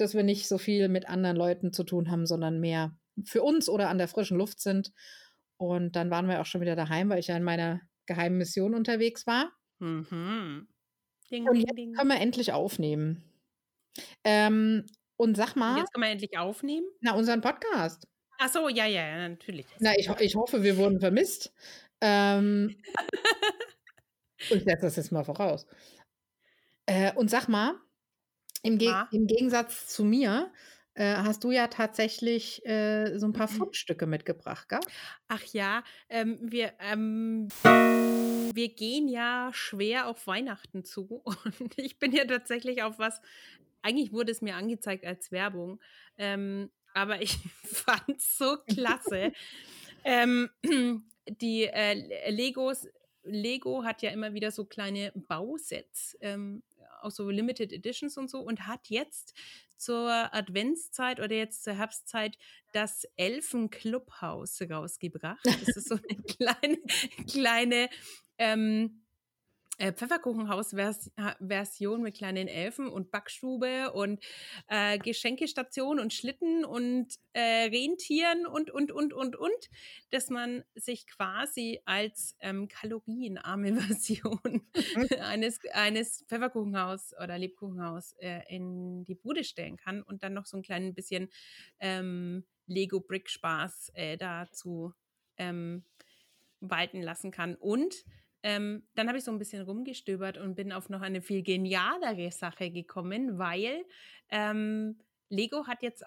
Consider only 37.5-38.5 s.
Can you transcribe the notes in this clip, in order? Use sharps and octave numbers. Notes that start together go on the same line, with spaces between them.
A#3 F#4 D#5 E5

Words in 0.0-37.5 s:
dass wir nicht so viel mit anderen Leuten zu tun haben, sondern mehr für uns oder an der frischen Luft sind. Und dann waren wir auch schon wieder daheim, weil ich ja in meiner geheimen Mission unterwegs war. Mhm. Ding, und jetzt ding. können wir endlich aufnehmen. Ähm, und sag mal. Jetzt können wir endlich aufnehmen? Na, unseren Podcast. Ach so, ja, ja, natürlich. Na, ich, ich hoffe, wir wurden vermisst. Ähm, ich setze das jetzt mal voraus. Äh, und sag mal, im, Ge ah. im Gegensatz zu mir, äh, hast du ja tatsächlich äh, so ein paar mhm. Fundstücke mitgebracht, gell? Ach ja, ähm, wir, ähm,